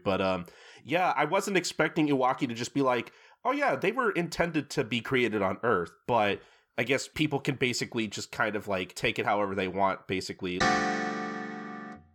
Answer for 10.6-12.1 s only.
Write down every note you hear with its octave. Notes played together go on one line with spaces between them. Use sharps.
D3 F3 G3 A3 F#4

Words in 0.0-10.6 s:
But um, yeah, I wasn't expecting Iwaaki to just be like, "Oh yeah, they were intended to be created on Earth," but I guess people can basically just kind of like take it however they want, basically.